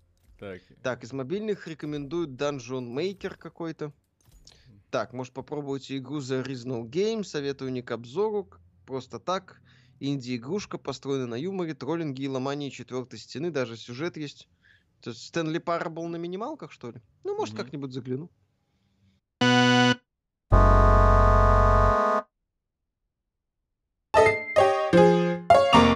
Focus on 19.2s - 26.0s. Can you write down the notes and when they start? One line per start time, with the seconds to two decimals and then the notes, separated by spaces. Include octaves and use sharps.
19.41 B2 B3 F#5
20.52 F#1 G#3 A3 B3
24.14 A4 D#5 E5 A5
24.26 C7
24.56 G4 C#5 D#5
24.93 F3 G#4
25.50 C#5 F5
25.73 F1 A#3 A#5 C#6 D6 F7